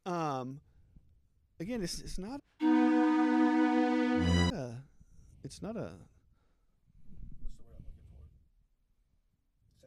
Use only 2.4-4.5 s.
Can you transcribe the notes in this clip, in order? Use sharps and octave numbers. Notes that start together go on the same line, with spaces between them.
B3 D#4
F2 B5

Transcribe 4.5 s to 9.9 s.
a, it's not a. What's the word I'm looking for?